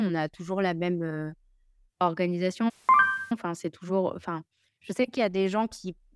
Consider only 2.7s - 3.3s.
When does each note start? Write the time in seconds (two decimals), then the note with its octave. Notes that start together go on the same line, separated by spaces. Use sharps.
2.89 C6
2.94 D6
2.99 G6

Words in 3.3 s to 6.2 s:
Enfin, c'est toujours. Enfin, je sais qu'il y a des gens qui,